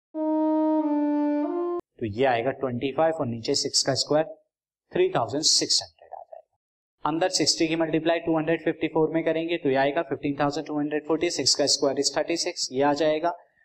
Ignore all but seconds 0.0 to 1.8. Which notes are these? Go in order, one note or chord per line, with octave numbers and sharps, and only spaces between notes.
D#4
D4
F4